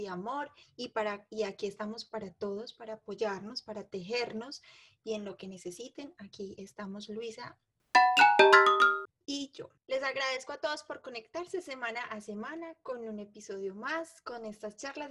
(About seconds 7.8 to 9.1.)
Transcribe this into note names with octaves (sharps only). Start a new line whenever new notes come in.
F#5 B5 A6
G#5 A#5 F#6 E7 F7
G4 D#5 A5 A#5 G6
C6 E6 F6 G#6 A6 B6
D#6
D#6 F6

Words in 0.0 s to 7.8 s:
de amor. Y, para, y aquí estamos para todos, para apoyarnos, para tejernos. Y en lo que necesiten, aquí estamos Luisa